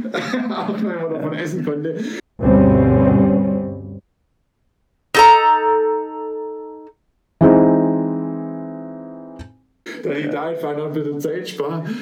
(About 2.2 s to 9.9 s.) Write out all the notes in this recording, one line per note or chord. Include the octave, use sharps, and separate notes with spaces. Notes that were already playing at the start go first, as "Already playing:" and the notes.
D2 G2 B2 G3 C4 C#4
D#4 A4 A#5
E3 G#3 C4 D#4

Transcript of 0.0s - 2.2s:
auch noch immer davon essen konnte,